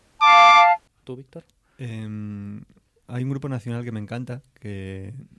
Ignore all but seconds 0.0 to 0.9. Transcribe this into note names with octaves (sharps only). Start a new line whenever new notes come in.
F5 A5 D6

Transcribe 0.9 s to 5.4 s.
¿Tú, Víctor? Em, hay un grupo nacional que me encanta, que